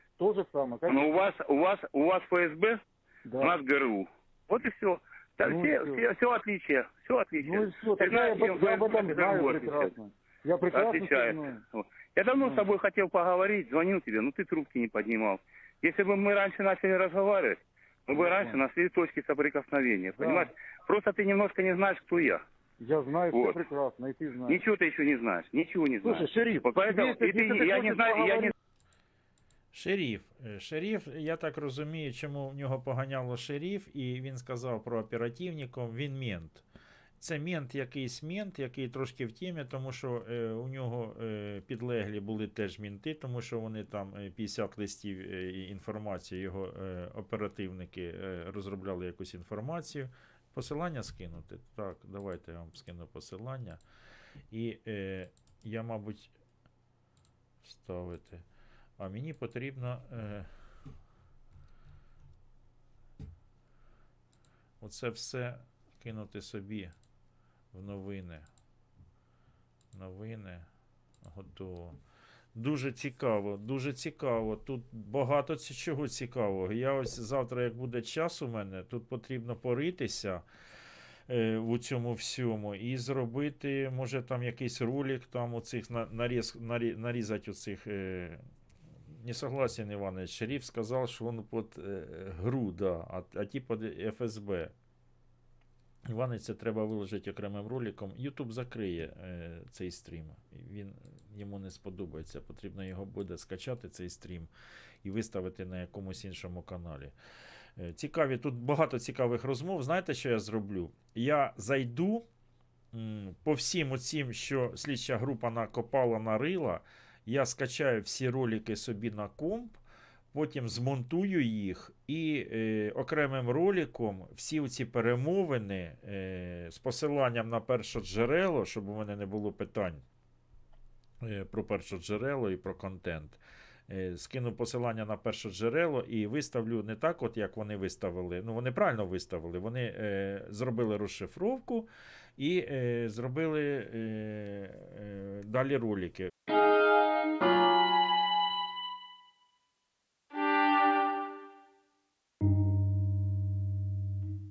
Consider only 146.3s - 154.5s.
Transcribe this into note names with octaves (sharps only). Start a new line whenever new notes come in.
D#4 G#4 F5
F#3 F4 G#5 B5 D6
D4 G4
G2 D#4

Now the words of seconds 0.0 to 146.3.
То же самое. Как- Но у вас, у вас, у вас ФСБ, Да. у нас ГРУ. Вот и все. Ну и все, всё. все, все отличие, все отличие. Ну и все, тогда я, об- я об этом знаю прекрасно. Я прекрасно. Вот. Я давно Ну. с тобой хотел поговорить, звонил тебе, но ты трубки не поднимал. Если бы мы раньше начали разговаривать, мы бы Ну, раньше да. нашли точки соприкосновения, Да. понимаешь? Просто ты немножко не знаешь, кто я. Я знаю Вот. все прекрасно, и ты знаешь. Ничего ты еще не знаешь, ничего не знаешь. Слушай, шериф, Вот поэтому тебе, и ты- если ты я не хочешь знаю, я не поговорить- Шеріф. Е, Шеріф, я так розумію, чому в нього поганяло шеріф, і він сказав про оперативників, він мент. Це мент, якийсь мент, який трошки в темі, тому що е, у нього е, підлеглі були теж мінти, тому що вони там е, 50 листів е, і інформації, його е, оперативники е, розробляли якусь інформацію. Посилання скинути? Так, давайте я вам скину посилання. І е, я, мабуть, вставити. А мені потрібно. Е, оце все кинути собі в новини. Новини. Готово. Дуже цікаво, дуже цікаво. Тут багато чого цікавого. Я ось завтра, як буде час у мене, тут потрібно поритися е, у цьому всьому і зробити, може, там якийсь ролик, там оцих на- наріз, нарі, нарізати оцих. Е, не согласен, Иванович. Шериф сказал, что он под э, ГРУ, да, а, а типа ФСБ. Іване, це треба виложити окремим роликом. Ютуб закриє е, цей стрім. Він йому не сподобається. Потрібно його буде скачати, цей стрім, і виставити на якомусь іншому каналі. Е, цікаві, тут багато цікавих розмов. Знаєте, що я зроблю? Я зайду м, по всім оцім, що слідча група накопала нарила. Я скачаю всі ролики собі на комп. Потім змонтую їх і е, окремим роликом всі ці перемовини е, з посиланням на перше джерело, щоб у мене не було питань е, про перше джерело і про контент. Е, скину посилання на перше джерело і виставлю не так, от як вони виставили. Ну, вони правильно виставили. Вони е, зробили розшифровку і е, зробили далі ролики.